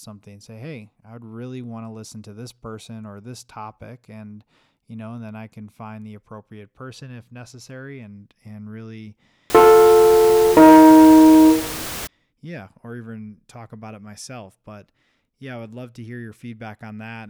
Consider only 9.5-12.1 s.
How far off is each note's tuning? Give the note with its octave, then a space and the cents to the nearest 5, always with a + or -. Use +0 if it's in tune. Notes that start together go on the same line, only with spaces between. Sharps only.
F4 +15 A4 +0
D#4 +20 A#4 +10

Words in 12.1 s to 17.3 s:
yeah, or even talk about it myself. But yeah, I would love to hear your feedback on that.